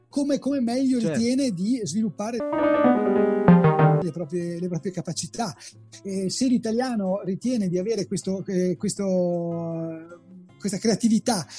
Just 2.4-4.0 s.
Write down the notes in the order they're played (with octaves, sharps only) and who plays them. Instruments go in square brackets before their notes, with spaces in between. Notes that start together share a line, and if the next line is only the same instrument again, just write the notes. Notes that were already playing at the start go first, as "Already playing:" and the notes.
Already playing: [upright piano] D4
D#4
D4
D#4
D4
B3
G#3
G3
G#3
[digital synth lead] F3 [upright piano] G3
[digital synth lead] D#3
[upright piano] D3 [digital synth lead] D#3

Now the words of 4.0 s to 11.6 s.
le proprie, le proprie capacità. E se l'italiano ritiene di avere questo, eh, questo questa creatività